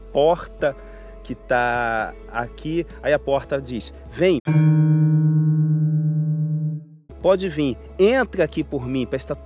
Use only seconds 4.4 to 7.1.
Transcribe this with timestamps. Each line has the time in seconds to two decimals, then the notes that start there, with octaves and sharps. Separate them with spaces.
4.47 D3 D#3